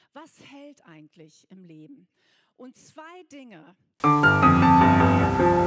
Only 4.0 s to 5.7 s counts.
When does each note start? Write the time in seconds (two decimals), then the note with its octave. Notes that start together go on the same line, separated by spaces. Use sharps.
4.04 D3 D6
4.23 G1 F6
4.43 F2 D#6
4.62 F2 A5
4.81 G1
5.00 G1
5.19 C2
5.39 F3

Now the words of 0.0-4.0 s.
Was hält eigentlich im Leben? Und zwei Dinge